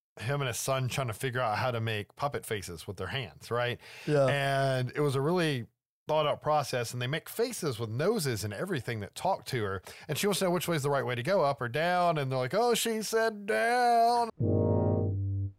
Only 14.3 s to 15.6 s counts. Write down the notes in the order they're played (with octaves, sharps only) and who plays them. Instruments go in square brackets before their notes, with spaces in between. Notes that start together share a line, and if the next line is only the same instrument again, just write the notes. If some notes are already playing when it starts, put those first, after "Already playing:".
[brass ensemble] G#1 A#2 D#3 [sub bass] G2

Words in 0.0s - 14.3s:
him and his son trying to figure out how to make puppet faces with their hands, right? Yeah. And it was a really thought out process, and they make faces with noses and everything that talk to her. And she wants to know which way is the right way to go, up or down. And they're like, oh, she said down.